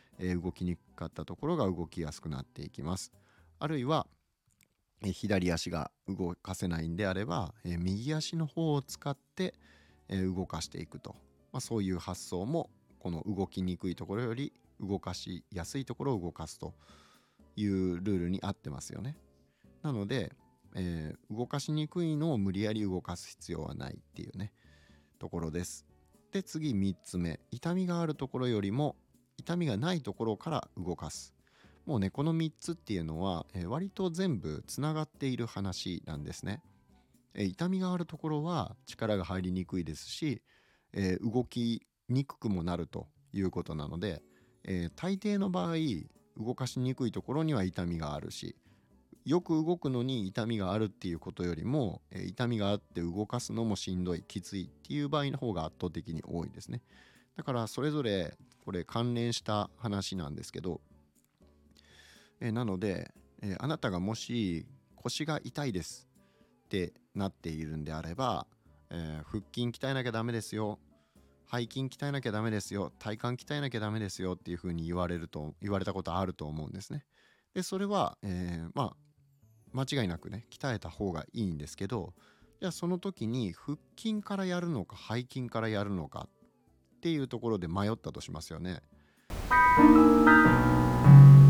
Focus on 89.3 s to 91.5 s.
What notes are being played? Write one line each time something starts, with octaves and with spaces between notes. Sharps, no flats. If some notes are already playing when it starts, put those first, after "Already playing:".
B5 D#6 G6 A#6 B6 C#7
A#3 D4 D#4
G#5 E6
A#5 D#6 F6 G6 A6 B6
B1
C#3 F#3